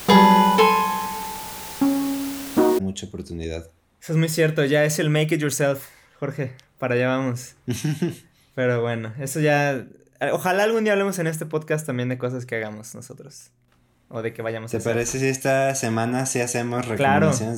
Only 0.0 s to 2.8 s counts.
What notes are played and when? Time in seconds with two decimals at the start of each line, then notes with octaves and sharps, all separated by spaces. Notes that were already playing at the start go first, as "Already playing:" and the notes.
0.08 F#3 G3 G#4 B4 A5
0.58 A4 G#5 C6
1.81 C#4
2.57 A#3 D#4 F#4